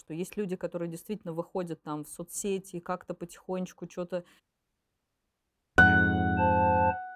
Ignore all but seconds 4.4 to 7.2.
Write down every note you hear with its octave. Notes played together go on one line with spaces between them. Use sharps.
F2 G#2 F#5
C5 A5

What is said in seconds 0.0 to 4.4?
Что есть люди, которые действительно выходят там в соцсети как-то потихонечку что-то